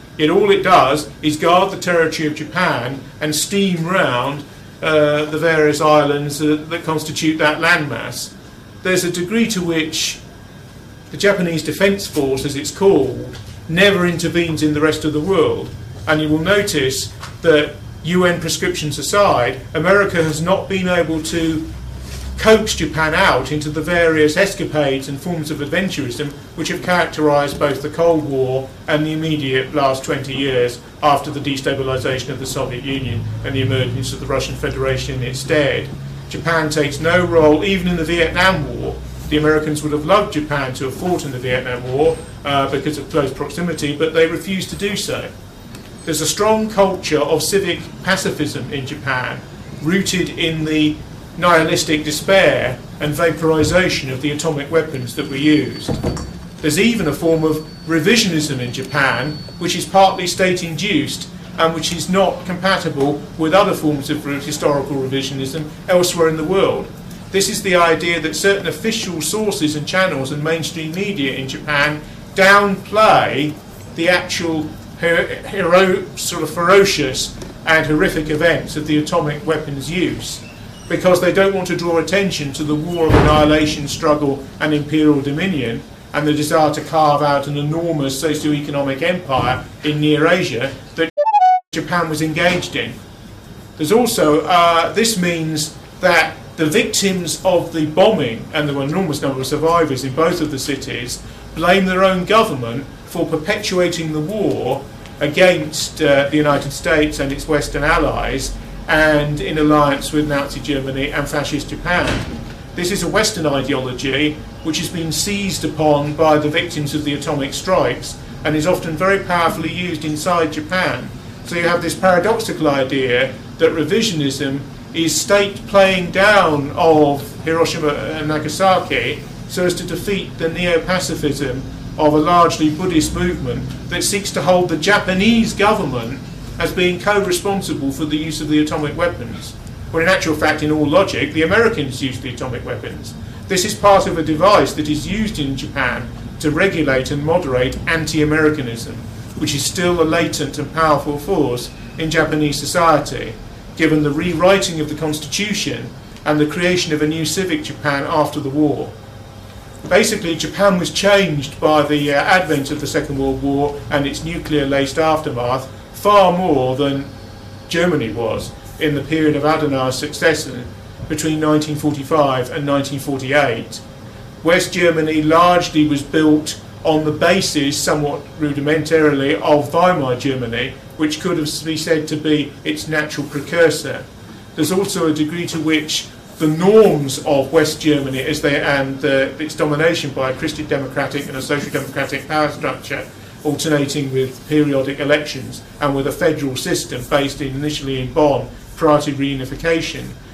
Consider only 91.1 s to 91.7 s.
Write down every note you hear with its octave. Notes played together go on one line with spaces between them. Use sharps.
D5
A5
G#5
F#5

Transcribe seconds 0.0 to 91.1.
Yet all it does is guard the territory of Japan and steam round uh, the various islands uh, that constitute that landmass. There's a degree to which the Japanese Defence Force, as it's called, never intervenes in the rest of the world. And you will notice that UN prescriptions aside, America has not been able to coax Japan out into the various escapades and forms of adventurism which have characterized both the Cold War and the immediate last 20 years after the destabilization of the Soviet Union and the emergence of the Russian Federation in its stead. Japan takes no role, even in the Vietnam War. The Americans would have loved Japan to have fought in the Vietnam War uh, because of close proximity, but they refused to do so. There's a strong culture of civic pacifism in Japan, rooted in the nihilistic despair and vaporization of the atomic weapons that were used. There's even a form of revisionism in Japan, which is partly state induced and which is not compatible with other forms of historical revisionism elsewhere in the world. This is the idea that certain official sources and channels and mainstream media in Japan downplay the actual hero, sort of ferocious and horrific events of the atomic weapons use because they don't want to draw attention to the war of annihilation struggle and imperial dominion and the desire to carve out an enormous socio-economic empire in near Asia that